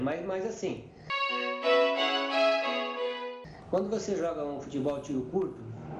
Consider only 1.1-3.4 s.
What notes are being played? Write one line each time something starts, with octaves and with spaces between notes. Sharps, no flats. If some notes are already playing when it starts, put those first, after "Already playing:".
Already playing: C#5
B3 F#4
C#4 F#4 B4 E5
C#4 E4 G#4 C#5 F#5
C#4 G#4 E5 G#5
B3 E4 G#4 C#5
B3 G#4 B4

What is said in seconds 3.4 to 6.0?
quando você joga um futebol tiro curto,